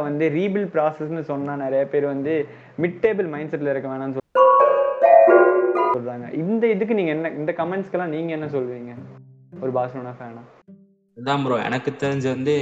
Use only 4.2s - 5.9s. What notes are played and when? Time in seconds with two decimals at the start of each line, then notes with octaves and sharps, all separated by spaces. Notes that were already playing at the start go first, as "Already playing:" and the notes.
4.35 C5 B5 C#6
4.59 A4 A#4 C#5 D5 G#5
5.02 C#5 E5 F5 G5 A5
5.27 F4 F#4 G#4 B4 D5 G5
5.75 A4 F#5 B5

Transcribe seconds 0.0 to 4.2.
வந்து ரீபில் ப்ராசஸ்னு சொன்னால் நிறைய பேர் வந்து மிட் டேபிள் மைண்ட் செட்டில் இருக்க வேணாம்னு